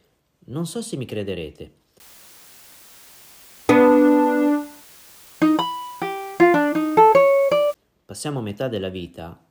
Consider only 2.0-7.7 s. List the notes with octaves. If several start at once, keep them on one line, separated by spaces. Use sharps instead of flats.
B3 D4
D#4
B5
G4
F4
D4
D#4
A4
C#5
D5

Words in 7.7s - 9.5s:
Passiamo metà della vita